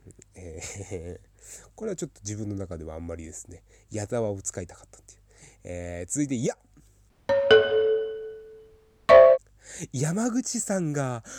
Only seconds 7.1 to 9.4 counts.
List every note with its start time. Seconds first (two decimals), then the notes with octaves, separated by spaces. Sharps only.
7.29 C#5
7.51 A4
9.09 C5 D5 E5 C#6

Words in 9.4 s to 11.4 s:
山口さんが